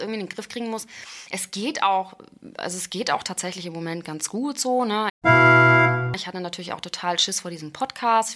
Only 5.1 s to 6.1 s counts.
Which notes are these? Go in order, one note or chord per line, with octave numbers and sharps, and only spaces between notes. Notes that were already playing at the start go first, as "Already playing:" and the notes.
B2 E4 F5